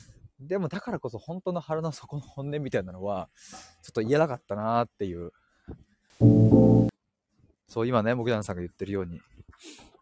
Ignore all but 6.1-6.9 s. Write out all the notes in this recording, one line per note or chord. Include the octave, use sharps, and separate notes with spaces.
A#1 A2 A3 D4
A#1 A#2 A3 C4